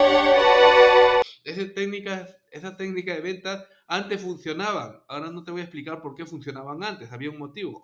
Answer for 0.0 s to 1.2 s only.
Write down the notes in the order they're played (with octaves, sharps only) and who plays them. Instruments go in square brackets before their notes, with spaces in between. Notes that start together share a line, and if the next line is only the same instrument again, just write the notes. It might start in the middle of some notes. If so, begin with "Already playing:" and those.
Already playing: [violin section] D4 G4 C#5 F#5
F#4 B4 D5 F#5 A5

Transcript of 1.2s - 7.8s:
esas técnicas, esa técnica de ventas antes funcionaban. Ahora no te voy a explicar por qué funcionaban antes. Había un motivo.